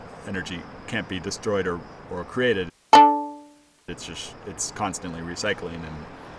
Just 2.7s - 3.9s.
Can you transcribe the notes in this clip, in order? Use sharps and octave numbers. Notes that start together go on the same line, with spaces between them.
D4 A4